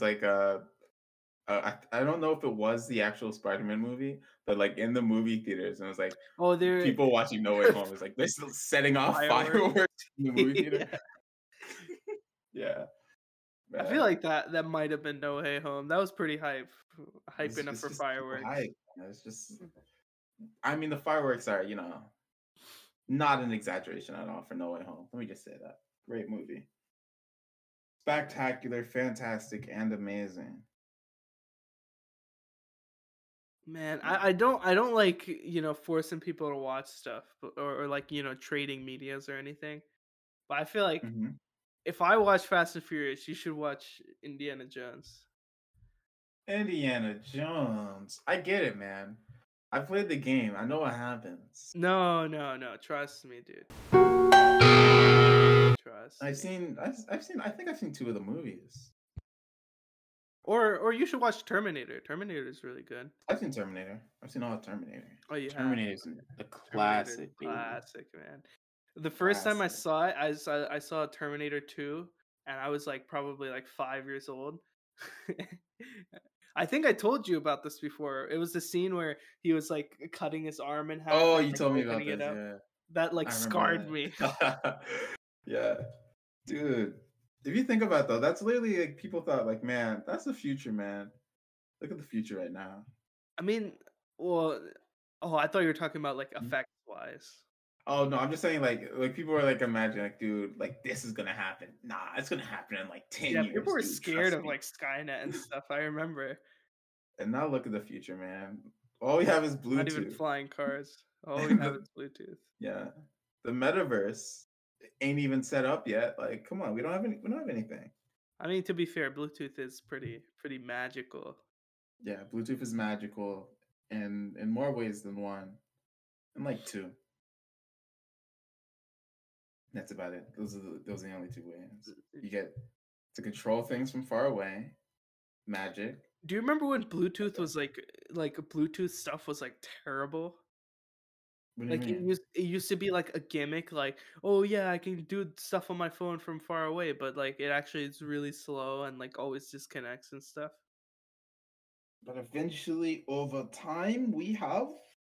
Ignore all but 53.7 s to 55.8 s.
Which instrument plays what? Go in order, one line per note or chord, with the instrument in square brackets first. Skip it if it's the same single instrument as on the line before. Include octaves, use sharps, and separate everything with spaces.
[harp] A#3 F#4
[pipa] G5
[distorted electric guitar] B2 [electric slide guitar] G#4 A#4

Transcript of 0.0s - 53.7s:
like uh uh, I I don't know if it was the actual Spider-Man movie, but like in the movie theaters, and it was like Oh, there. people watching No Way Home was like they're still setting off Fireworks. fireworks in the movie theater. Yeah. yeah. I feel like that that might have been No Way Home. That was pretty hype, hyping It's- enough it's for fireworks. hype, It's just, I mean, the fireworks are, you know, not an exaggeration at all for No Way Home. Let me just say that. Great movie. Spectacular, fantastic, and amazing. Man, I, I don't I don't like you know forcing people to watch stuff, but, or, or like you know trading medias or anything. But I feel like Mhm. if I watch Fast and Furious, you should watch Indiana Jones. Indiana Jones. I get it, man. I played the game. I know what happens. No, no, no. Trust me, dude.